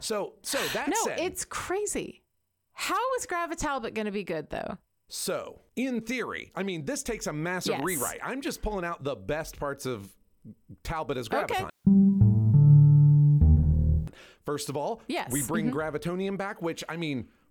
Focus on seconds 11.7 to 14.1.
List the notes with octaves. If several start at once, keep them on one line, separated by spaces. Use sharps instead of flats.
G3
A2
D3
D#2
D#1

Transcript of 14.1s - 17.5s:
Okay. First of all, Yes. we bring mm-hmm. Gravitonium back, which I mean,